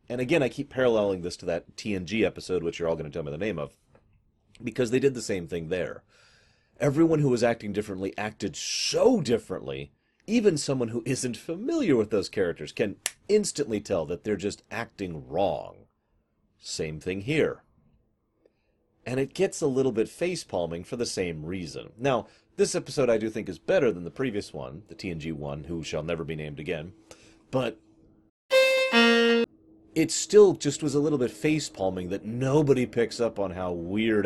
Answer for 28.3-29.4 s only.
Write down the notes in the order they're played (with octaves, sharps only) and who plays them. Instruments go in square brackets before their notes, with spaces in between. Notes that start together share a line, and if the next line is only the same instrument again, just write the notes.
[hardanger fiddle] C5
A#3